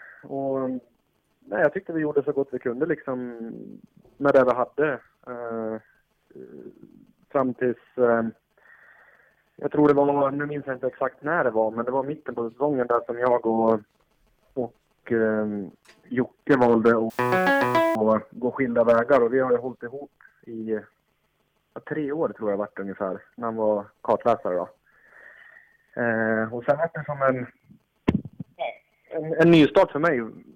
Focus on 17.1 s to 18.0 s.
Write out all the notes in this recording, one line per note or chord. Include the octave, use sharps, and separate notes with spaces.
B2
F#3
C#4
B2
E4